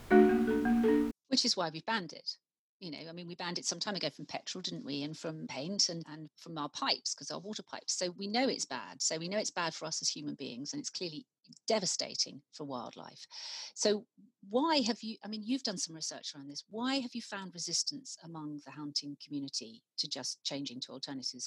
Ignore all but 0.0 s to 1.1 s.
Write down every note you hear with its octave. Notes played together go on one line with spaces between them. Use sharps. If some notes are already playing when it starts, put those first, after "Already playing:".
A3 D4 F#4
A#3
D4 A4
A#3
D4 A4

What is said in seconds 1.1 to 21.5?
Which is why we've banned it. You know, I mean, we banned it some time ago from petrol, didn't we? And from paint and, and from our pipes, because our water pipes. So we know it's bad. So we know it's bad for us as human beings, and it's clearly devastating for wildlife. So, why have you? I mean, you've done some research around this. Why have you found resistance among the hunting community to just changing to alternatives?